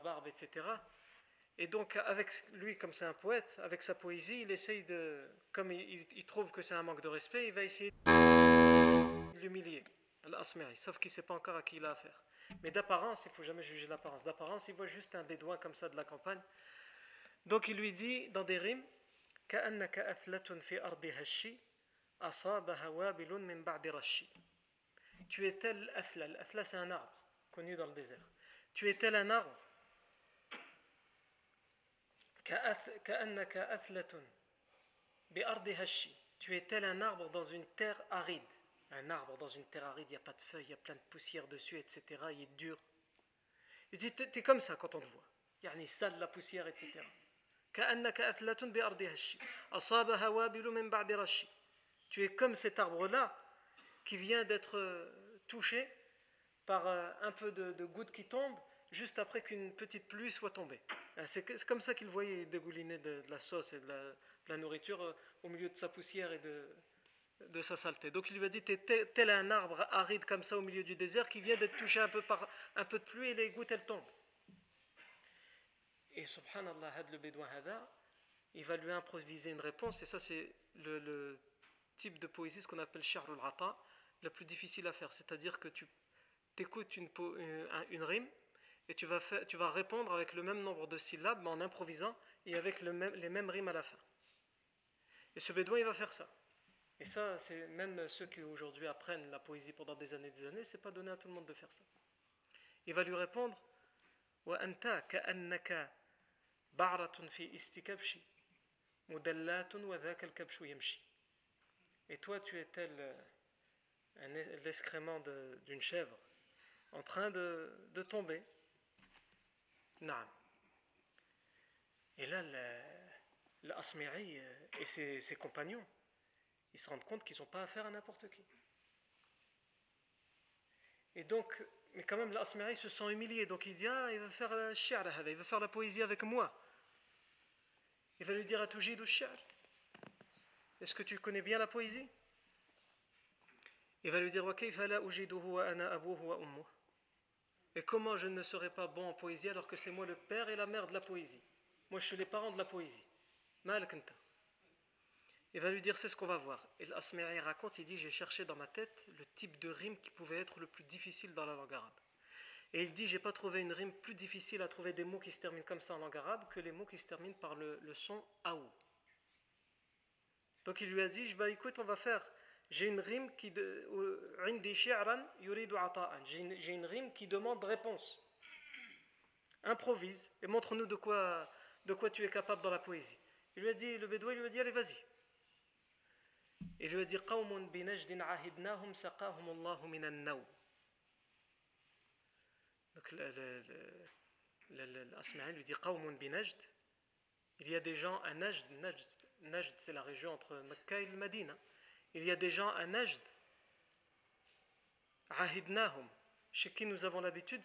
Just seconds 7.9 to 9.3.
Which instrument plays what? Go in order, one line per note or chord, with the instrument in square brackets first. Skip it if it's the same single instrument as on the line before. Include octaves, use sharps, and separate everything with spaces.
[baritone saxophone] E2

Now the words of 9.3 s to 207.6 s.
de l'humilier, l'Asmeri, sauf qu'il ne sait pas encore à qui il a affaire. Mais d'apparence, il faut jamais juger l'apparence. D'apparence, il voit juste un bédouin comme ça de la campagne. Donc, il lui dit dans des rimes Tu es tel athla. L'athla, c'est un arbre connu dans le désert. Tu es tel un arbre. Tu es tel un arbre dans une terre aride. Un arbre dans une terre aride, il n'y a pas de feuilles, il y a plein de poussière dessus, etc. Il est dur. Et tu es, comme ça quand on te voit. Il y a sale, la poussière, etc. Tu es comme cet arbre-là qui vient d'être euh, touché par euh, un peu de, gouttes qui tombent juste après qu'une petite pluie soit tombée. Euh, c'est comme ça qu'il voyait dégouliner de, la sauce et de la, nourriture euh, au milieu de sa poussière et de, de sa saleté. Donc il lui a dit, tu es tel, un arbre aride comme ça au milieu du désert qui vient d'être touché un peu par un peu de pluie et les gouttes elles tombent. Et subhanallah, le bédouin hada, il va lui improviser une réponse et ça c'est le, type de poésie, ce qu'on appelle sharul ata, le plus difficile à faire. C'est-à-dire que tu écoutes une, une, rime et tu vas, répondre avec le même nombre de syllabes, mais en improvisant et avec les mêmes rimes à la fin. Et ce bédouin, il va faire ça. Et ça, c'est même ceux qui aujourd'hui apprennent la poésie pendant des années et des années, c'est pas donné à tout le monde de faire ça. Il va lui répondre Et toi, tu es tel l'excrément d'une chèvre en train de, de tomber. Non. Et là, l'Asmeri euh, et ses, compagnons, ils se rendent compte qu'ils n'ont pas affaire à n'importe qui. Et donc, mais quand même, l'Asmeri se sent humilié. Donc il dit Ah, il va faire la il va faire la poésie avec moi. Il va lui dire à Toujid ou Est-ce que tu connais bien la poésie? Il va lui dire et comment je ne serais pas bon en poésie alors que c'est moi le père et la mère de la poésie? Moi je suis les parents de la poésie. Il va lui dire c'est ce qu'on va voir. Et l'Asmeri raconte, il dit j'ai cherché dans ma tête le type de rime qui pouvait être le plus difficile dans la langue arabe. Et il dit J'ai pas trouvé une rime plus difficile à trouver des mots qui se terminent comme ça en langue arabe que les mots qui se terminent par le, son aou. Donc il lui a dit Bah écoute, on va faire. J'ai une rime qui. J'ai une rime qui demande réponse. Improvise et montre-nous de quoi, de quoi tu es capable dans la poésie. Il lui a dit, le bédouin lui a dit Allez, vas-y. Il lui a dit قوم بنجد عهدناهم سقاهم الله من النوم donc l'Asma'i lui dit Qawmun binajd. Il y a des gens à Najd. Najd, Najd c'est la région entre Mecca et le Madina. Il y a des gens à Najd. Ahidnahum. Chez qui nous avons l'habitude,